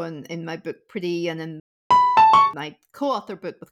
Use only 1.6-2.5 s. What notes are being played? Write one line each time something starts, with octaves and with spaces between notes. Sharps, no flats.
B5
A5
C#6